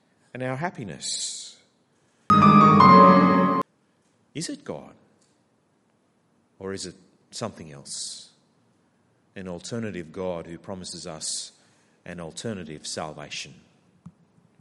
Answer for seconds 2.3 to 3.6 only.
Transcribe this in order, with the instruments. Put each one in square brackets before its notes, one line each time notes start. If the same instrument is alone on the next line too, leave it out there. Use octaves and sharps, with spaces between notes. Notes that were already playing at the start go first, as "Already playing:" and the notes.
Already playing: [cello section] G2 D#3 G#3 [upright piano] D#6
[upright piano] D6
C#6
[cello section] G2 D3 F#3 A#3 C#4 [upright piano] C6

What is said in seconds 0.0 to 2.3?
and our happiness?